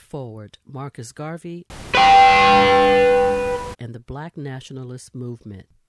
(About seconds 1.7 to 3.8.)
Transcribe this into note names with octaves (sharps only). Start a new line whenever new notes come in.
B4 G5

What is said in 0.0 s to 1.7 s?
Forward, Marcus Garvey